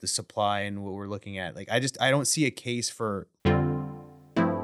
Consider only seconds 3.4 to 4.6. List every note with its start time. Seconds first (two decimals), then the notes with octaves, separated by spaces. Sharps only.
3.45 F2 D3 G3 C4 F4
4.36 G2 F3 A3 C4 E4